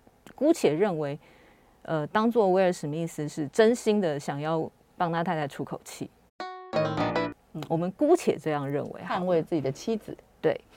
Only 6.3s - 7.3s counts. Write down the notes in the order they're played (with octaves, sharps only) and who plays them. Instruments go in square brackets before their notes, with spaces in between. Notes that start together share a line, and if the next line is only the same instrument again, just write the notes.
[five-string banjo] F#4
[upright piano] A2 D#3 [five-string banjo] C#5 D#5
[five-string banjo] C4
[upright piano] A#1 D4 [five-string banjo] D#3 B3
[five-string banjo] E4 B4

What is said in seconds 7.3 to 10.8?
嗯，我们姑且这样认为，捍卫自己的妻子，对，